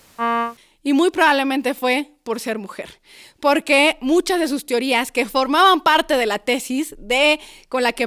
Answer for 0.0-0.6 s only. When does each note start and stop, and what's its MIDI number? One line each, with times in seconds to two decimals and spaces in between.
0.19 0.45 58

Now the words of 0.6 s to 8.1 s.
Y muy probablemente fue por ser mujer, porque muchas de sus teorías que formaban parte de la tesis de con la que